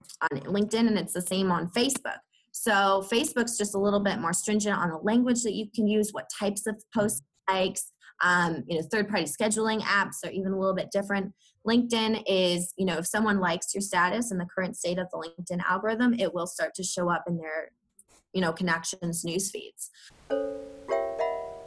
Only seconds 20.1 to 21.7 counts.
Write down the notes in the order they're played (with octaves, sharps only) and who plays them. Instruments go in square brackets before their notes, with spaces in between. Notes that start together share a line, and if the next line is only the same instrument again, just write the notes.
[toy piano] C#4 A4 C5 C#5
F4 G4 A#4 C#5 E5 G5
A#4 D#5 E5 F#5 B5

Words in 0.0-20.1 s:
on LinkedIn and it's the same on Facebook. So Facebook's just a little bit more stringent on the language that you can use, what types of post likes. Um, you know, third-party scheduling apps are even a little bit different. LinkedIn is, you know, if someone likes your status in the current state of the LinkedIn algorithm, it will start to show up in their, you know, connections news feeds.